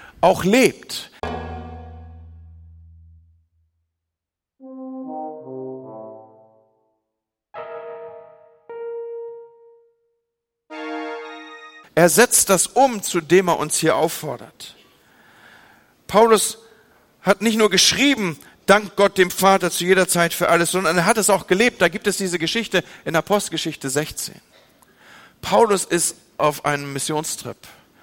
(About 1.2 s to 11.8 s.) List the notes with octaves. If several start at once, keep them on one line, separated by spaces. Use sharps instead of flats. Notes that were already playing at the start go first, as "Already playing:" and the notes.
E2 A#3 B3 F#4
C4
D#3
C3
A2
A#4 D#5 E5 G#5
A#4
D#4 A#4 F5 G#5 A5 C#6
D#6 A#6